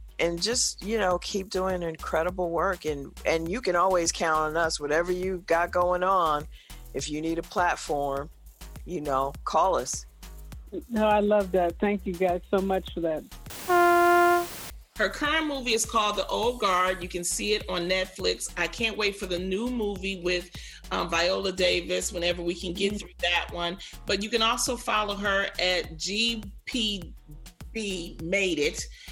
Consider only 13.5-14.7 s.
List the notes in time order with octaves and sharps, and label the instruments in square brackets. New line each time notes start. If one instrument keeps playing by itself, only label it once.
[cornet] F4